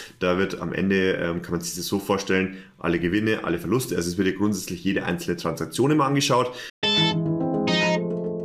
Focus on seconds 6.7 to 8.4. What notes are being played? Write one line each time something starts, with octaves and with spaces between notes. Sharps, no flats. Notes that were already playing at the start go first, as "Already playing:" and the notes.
G#3 A4
E3
E3
E3
C4
G#3
F3 D#4
F3
A3
A3
A3